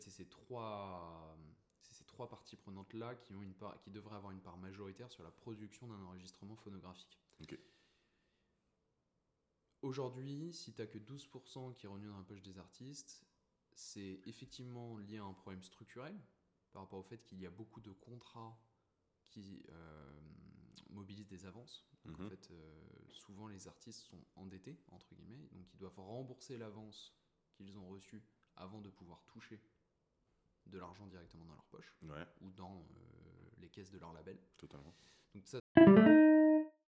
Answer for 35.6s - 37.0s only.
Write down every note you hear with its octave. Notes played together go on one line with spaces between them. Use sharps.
E4
G3
A3
D#4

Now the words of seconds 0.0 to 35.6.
c'est ces trois, c'est ces trois parties prenantes là qui ont une part, qui devraient avoir une part majoritaire sur la production d'un enregistrement phonographique. Aujourd'hui, si t'as que 12% qui revenus dans la poche des artistes, c'est effectivement lié à un problème structurel par rapport au fait qu'il y a beaucoup de contrats qui euh, mobilisent des avances. Donc en Mhm. fait, euh, souvent les artistes sont endettés entre guillemets, donc ils doivent rembourser l'avance qu'ils ont reçue avant de pouvoir toucher de l'argent directement dans leur poche Ouais, ou dans euh, les caisses de leur label. totalement. Donc ça,